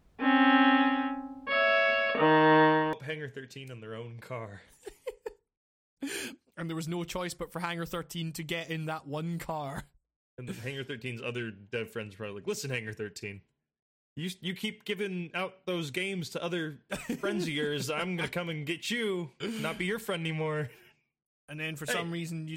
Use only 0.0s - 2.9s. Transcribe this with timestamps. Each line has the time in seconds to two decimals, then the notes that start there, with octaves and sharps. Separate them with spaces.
0.20 C4 C#4
1.48 C#5 E5
2.18 D#3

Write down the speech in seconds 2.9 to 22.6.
up Hangar 13 in their own car. And there was no choice but for Hangar 13 to get in that one car. And then Hangar 13's other dev friends probably like, listen, Hangar 13, you you keep giving out those games to other friends of yours. I'm gonna come and get you, not be your friend anymore. And then for Hey. some reason you